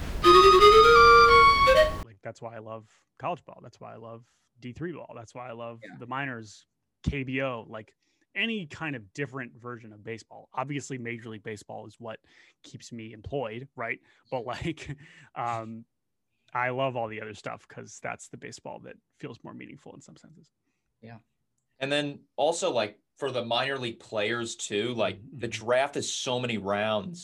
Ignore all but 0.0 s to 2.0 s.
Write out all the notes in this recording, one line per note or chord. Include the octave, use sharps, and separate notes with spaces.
F4 D#6
F#4
G4
F#4
G#4 D#6
A4
A#4
D6
C#6
C5
D#5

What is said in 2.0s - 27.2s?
Like that's why I love college ball. That's why I love D3 ball. That's why I love yeah. the minors, KBO, like any kind of different version of baseball. Obviously, Major League Baseball is what keeps me employed, right? But like, um, I love all the other stuff because that's the baseball that feels more meaningful in some senses. Yeah. And then also like for the minor league players too, like mm-hmm. the draft is so many rounds.